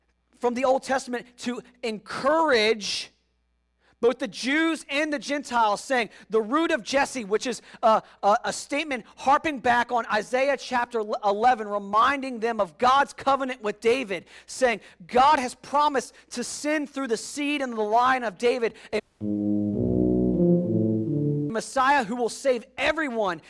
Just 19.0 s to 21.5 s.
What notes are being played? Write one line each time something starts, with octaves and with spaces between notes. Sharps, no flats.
G#2
B1
F3
A2
D3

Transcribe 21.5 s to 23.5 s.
Messiah who will save everyone.